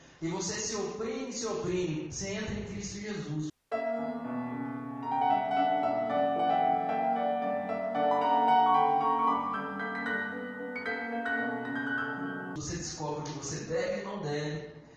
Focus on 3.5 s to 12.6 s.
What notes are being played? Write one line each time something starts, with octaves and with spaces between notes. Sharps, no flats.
A#3 E5
E2
B2
C#3
C#3
C#3 A#5
G5
F#5
G3 E5
F#5
D4 E5
A#2 E5
F#2 D5 F#5
E3 F#5
E5 G5
F#2
A#3 E5 G5
A#3 D5 F#5
G2 D5
A#3 E5
D3 D5 F#5
B5
A#3 F#5 A#5
D3 F#5 A#5
C#6
D3 G5 B5
A#3 A#5 C#6
C#6
G2 B5 D6
G2 E6 G6
A#3 G6 B6
B6
G2 F#6 A#6
B3
B3
C#7
A#3 G6 B6
A#3
F#6 A#6
B2
C#3 A#6
G6
C#3 F#6
E6 G6
F#3